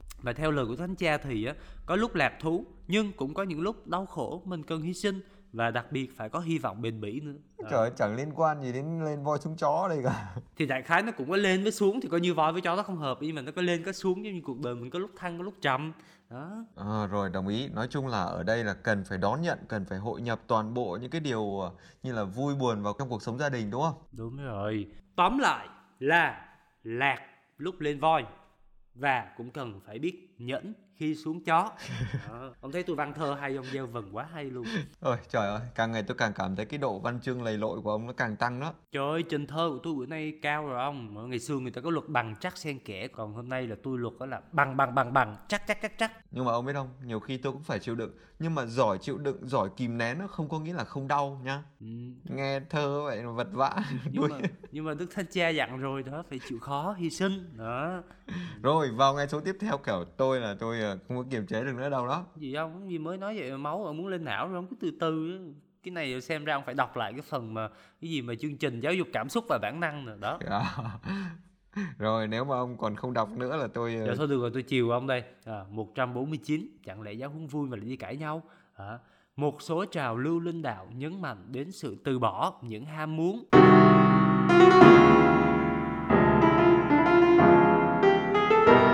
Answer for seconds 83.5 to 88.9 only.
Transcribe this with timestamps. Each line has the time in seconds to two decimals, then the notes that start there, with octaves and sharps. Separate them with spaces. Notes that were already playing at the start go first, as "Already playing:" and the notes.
83.53 C2 C3 D#3 F#4
84.49 F4
84.60 F#4
84.71 F#4
84.81 D#2 C#3 E3 G#3 F4
86.10 D2 C3 F3 G#3
86.42 E4
86.58 F4
86.90 D4
86.98 E4
87.06 F4
87.22 F4
87.38 E2 C#3 F3 G#3 F4
88.03 G4
88.34 G#4
88.50 A4
88.66 C2 B2 G3 A#4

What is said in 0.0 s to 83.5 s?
Và theo lời của Thánh Cha thì á, có lúc lạc thú nhưng cũng có những lúc đau khổ mình cần hy sinh và đặc biệt phải có hy vọng bền bỉ nữa. Đó. trời chẳng liên quan gì đến lên voi xuống chó đây cả Thì đại khái nó cũng có lên với xuống thì coi như voi với chó nó không hợp nhưng mà nó có lên có xuống giống như cuộc đời mình có lúc thăng có lúc trầm. Đó. À, rồi đồng ý nói chung là ở đây là cần phải đón nhận cần phải hội nhập toàn bộ những cái điều ờ, như là vui buồn vào trong cuộc sống gia đình đúng không Đúng rồi. Tóm lại là lạc lúc lên voi và cũng cần phải biết nhẫn khi xuống chó. Đó. Ông thấy tôi văn thơ hay ông gieo vần quá hay luôn. ôi trời ơi càng ngày tôi càng cảm thấy cái độ văn chương lầy lội của ông nó càng tăng đó Trời ơi, trình thơ của tôi bữa nay cao rồi ông. Ngày xưa người ta có luật bằng chắc xen kẽ, còn hôm nay là tôi luật đó là bằng bằng bằng bằng chắc chắc chắc chắc. nhưng mà ông biết không nhiều khi tôi cũng phải chịu đựng nhưng mà giỏi chịu đựng giỏi kìm nén nó không có nghĩa là không đau nhá Ừ. nghe thơ vậy mà vật vã Nhưng mà nhưng mà Đức Thánh Cha dặn rồi đó phải chịu khó hy sinh đó. rồi vào ngay số tiếp theo kiểu tôi là tôi ờ, không có kiềm chế được nữa đâu đó. Gì không? Gì mới nói vậy mà máu ông muốn lên não rồi ông cứ từ từ cái này xem ra ông phải đọc lại cái phần mà cái gì mà chương trình giáo dục cảm xúc và bản năng rồi đó. À. rồi nếu mà ông còn không đọc nữa là tôi Dạ thôi được rồi tôi chiều ông đây. À, 149 Chẳng lẽ giáo huấn vui mà lại đi cãi nhau? À, Một số trào lưu linh đạo nhấn mạnh đến sự từ bỏ những ham muốn